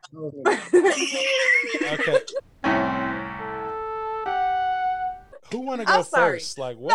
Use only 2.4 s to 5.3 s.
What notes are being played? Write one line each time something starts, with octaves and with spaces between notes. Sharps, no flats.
C2 A2 C4 C#4
A4
G4 F#5